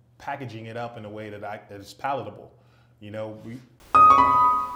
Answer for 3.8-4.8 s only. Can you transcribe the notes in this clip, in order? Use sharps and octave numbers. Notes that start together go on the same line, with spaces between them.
D#6
C#6
B5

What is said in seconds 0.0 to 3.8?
packaging it up in a way that, I, is palatable. You know, we,